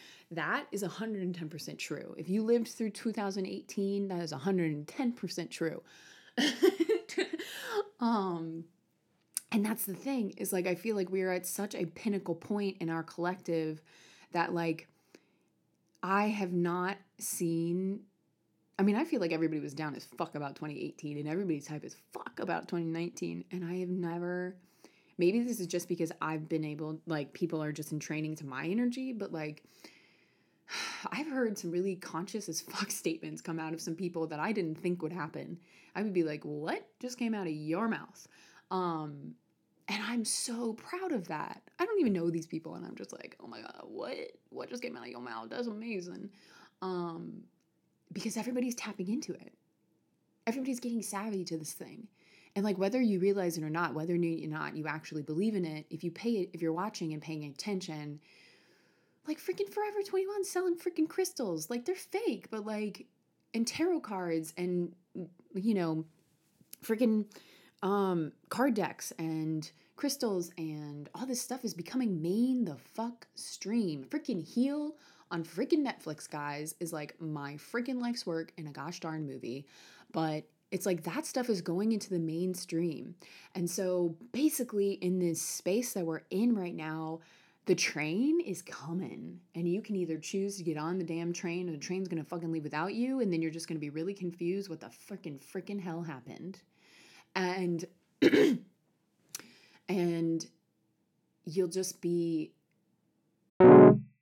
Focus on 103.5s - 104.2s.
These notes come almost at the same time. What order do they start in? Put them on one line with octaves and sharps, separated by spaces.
F#3 B2 D3 G#3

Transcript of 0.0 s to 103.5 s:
That is 110% true. If you lived through 2018, that is 110% true. um and that's the thing is like I feel like we are at such a pinnacle point in our collective that like I have not seen I mean, I feel like everybody was down as fuck about 2018 and everybody's hype as fuck about 2019 and I have never maybe this is just because I've been able like people are just in training to my energy, but like I've heard some really conscious as fuck statements come out of some people that I didn't think would happen. I would be like, "What just came out of your mouth?" Um, and I'm so proud of that. I don't even know these people, and I'm just like, "Oh my god, what? What just came out of your mouth? That's amazing." Um, because everybody's tapping into it. Everybody's getting savvy to this thing. And like whether you realize it or not, whether or not you actually believe in it, if you pay it, if you're watching and paying attention, like freaking Forever 21 selling freaking crystals. Like they're fake, but like and tarot cards and you know, freaking um card decks and crystals and all this stuff is becoming main the fuck stream. Freaking heal on freaking Netflix, guys, is like my freaking life's work in a gosh darn movie. But it's like that stuff is going into the mainstream. And so basically in this space that we're in right now, the train is coming and you can either choose to get on the damn train or the train's gonna fucking leave without you and then you're just gonna be really confused what the freaking freaking hell happened. And and you'll just be